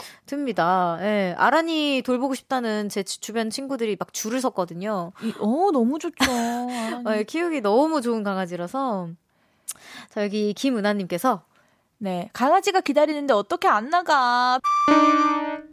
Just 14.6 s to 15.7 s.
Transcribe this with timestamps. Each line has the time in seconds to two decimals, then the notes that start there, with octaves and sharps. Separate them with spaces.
14.64 D6
14.88 D4 D#4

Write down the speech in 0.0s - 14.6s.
좀 듭니다. 예. 아란이 돌보고 싶다는 제 주- 주변 친구들이 막 줄을 섰거든요. 이- 어, 너무 좋죠. 어, 키우기 너무 좋은 강아지라서. 자, 여기 김은하님께서 네. 강아지가 기다리는데 어떻게 안 나가?